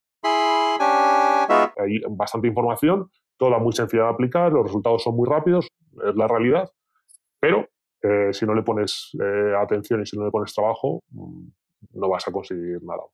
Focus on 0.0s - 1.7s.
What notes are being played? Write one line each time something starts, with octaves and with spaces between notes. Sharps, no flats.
E4 G#4 B5 C6
C#4 D4 G4 G#5
G#3 B3 D#4 F4 F#4 E5